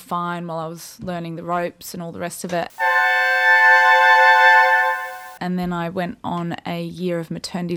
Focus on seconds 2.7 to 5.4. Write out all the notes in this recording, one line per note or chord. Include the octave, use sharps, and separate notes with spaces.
C5 F#5 A5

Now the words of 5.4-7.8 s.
And then I went on a year of maternity